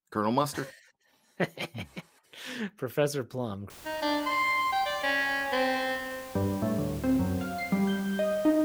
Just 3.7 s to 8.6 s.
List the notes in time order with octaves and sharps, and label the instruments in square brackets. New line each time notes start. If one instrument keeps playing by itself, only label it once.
[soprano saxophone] D#4
D4
C6
G5
D5
C#4
C4
[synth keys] G2
A2
D2
C4
F#2
F5
C7
G3
G6
D#5
D#4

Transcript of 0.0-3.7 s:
Colonel Mustard. Professor Plum.